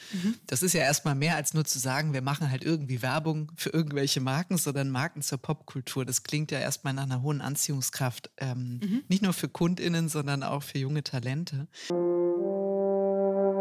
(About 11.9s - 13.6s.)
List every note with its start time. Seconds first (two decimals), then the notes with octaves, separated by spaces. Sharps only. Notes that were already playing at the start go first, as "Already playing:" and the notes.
Already playing: F3
12.38 G3